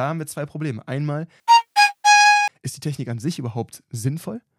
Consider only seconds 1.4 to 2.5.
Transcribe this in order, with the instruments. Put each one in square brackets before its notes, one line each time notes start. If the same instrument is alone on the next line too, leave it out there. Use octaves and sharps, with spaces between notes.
[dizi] A#5
G#5
G#5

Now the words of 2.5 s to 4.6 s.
ist die Technik an sich überhaupt sinnvoll?